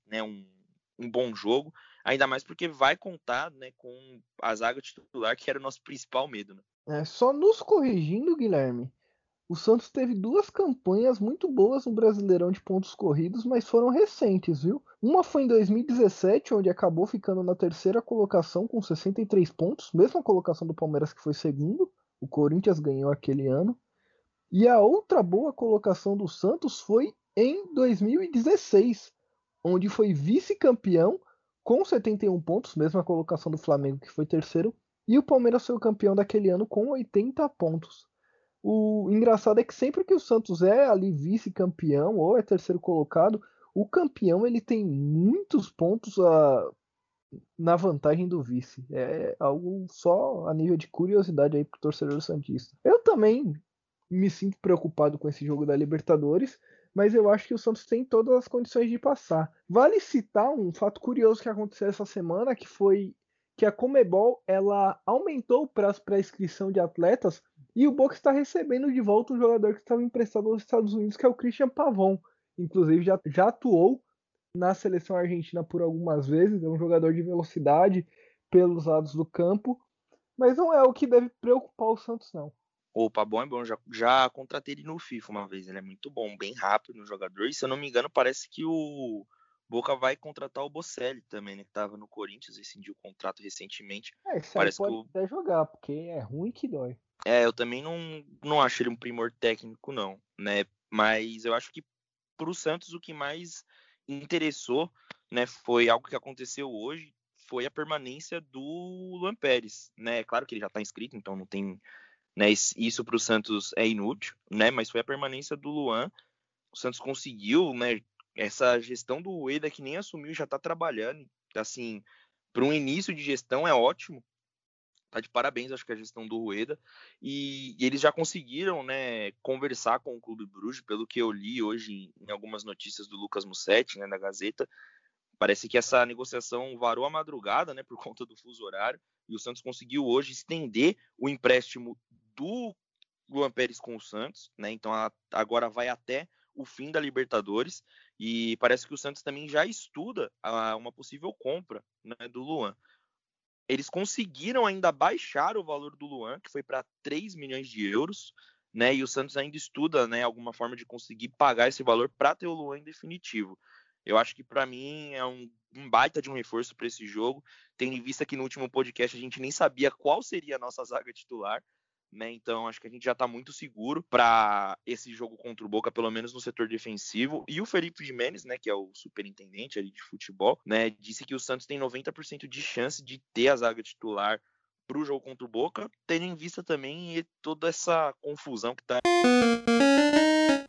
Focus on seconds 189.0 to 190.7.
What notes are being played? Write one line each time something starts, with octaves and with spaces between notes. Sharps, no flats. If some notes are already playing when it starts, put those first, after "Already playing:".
F4
B3
A#3
A#3
C#4
D4
D4
D#4
C#4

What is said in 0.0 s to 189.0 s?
né, um, um bom jogo, ainda mais porque vai contar né, com a zaga titular, que era o nosso principal medo. Né? É, só nos corrigindo, Guilherme, o Santos teve duas campanhas muito boas no Brasileirão de pontos corridos, mas foram recentes, viu? Uma foi em 2017, onde acabou ficando na terceira colocação com 63 pontos, mesma colocação do Palmeiras que foi segundo. O Corinthians ganhou aquele ano. E a outra boa colocação do Santos foi em 2016, onde foi vice-campeão com 71 pontos, mesma colocação do Flamengo que foi terceiro, e o Palmeiras foi o campeão daquele ano com 80 pontos. O engraçado é que sempre que o Santos é ali vice-campeão ou é terceiro colocado, o campeão ele tem muitos pontos a, na vantagem do vice. É algo só a nível de curiosidade aí pro torcedor santista. Eu também me sinto preocupado com esse jogo da Libertadores, mas eu acho que o Santos tem todas as condições de passar. Vale citar um fato curioso que aconteceu essa semana, que foi que a Comebol ela aumentou o prazo para inscrição de atletas e o Boca está recebendo de volta um jogador que estava emprestado aos Estados Unidos, que é o Christian Pavon. Inclusive já, já atuou na seleção argentina por algumas vezes, é um jogador de velocidade pelos lados do campo, mas não é o que deve preocupar o Santos não. O Pavon é bom, já, já contratei ele no FIFA uma vez, ele é muito bom, bem rápido no jogador, e se eu não me engano parece que o Boca vai contratar o Bocelli também, né? Que tava no Corinthians, rescindiu o contrato recentemente. É, isso Parece pode que o... até jogar, porque é ruim que dói. É, eu também não, não acho ele um primor técnico, não, né? Mas eu acho que pro Santos o que mais interessou, né, foi algo que aconteceu hoje, foi a permanência do Luan Pérez, né? Claro que ele já tá inscrito, então não tem, né, isso pro Santos é inútil, né? Mas foi a permanência do Luan. O Santos conseguiu, né, essa gestão do Ueda que nem assumiu já está trabalhando, assim, para um início de gestão é ótimo. Tá de parabéns, acho que a gestão do Rueda. E, e, eles já conseguiram, né, conversar com o Clube Bruges, pelo que eu li hoje em, em algumas notícias do Lucas Mussetti, né, na Gazeta. Parece que essa negociação varou a madrugada, né, por conta do fuso horário, e o Santos conseguiu hoje estender o empréstimo do Luan Pérez com o Santos, né? Então a, agora vai até o fim da Libertadores e parece que o Santos também já estuda a, uma possível compra né, do Luan. Eles conseguiram ainda baixar o valor do Luan, que foi para 3 milhões de euros, né? E o Santos ainda estuda né, alguma forma de conseguir pagar esse valor para ter o Luan em definitivo. Eu acho que para mim é um, um, baita de um reforço para esse jogo, tendo em vista que no último podcast a gente nem sabia qual seria a nossa zaga titular. Né? Então acho que a gente já está muito seguro para esse jogo contra o Boca, pelo menos no setor defensivo. E o Felipe Jimenez, né, que é o superintendente ali de futebol, né, disse que o Santos tem 90% de chance de ter a zaga titular para o jogo contra o Boca, tendo em vista também toda essa confusão que está